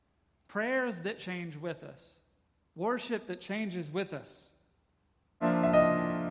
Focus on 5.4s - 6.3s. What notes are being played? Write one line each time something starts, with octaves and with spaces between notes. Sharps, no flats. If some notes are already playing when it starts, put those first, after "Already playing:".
Already playing: F3 A#3 D4 F4 E5
E5
D#5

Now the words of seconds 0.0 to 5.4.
prayers that change with us, worship that changes with us.